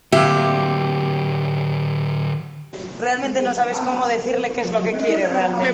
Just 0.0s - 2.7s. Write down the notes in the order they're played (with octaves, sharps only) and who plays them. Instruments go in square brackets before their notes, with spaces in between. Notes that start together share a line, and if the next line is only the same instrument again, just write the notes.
[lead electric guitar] D3 F#3 [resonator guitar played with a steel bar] A#3 C4 E5 [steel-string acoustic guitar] G4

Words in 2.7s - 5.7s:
realmente no sabes cómo decirle qué es lo que quiere ¿Me realmente.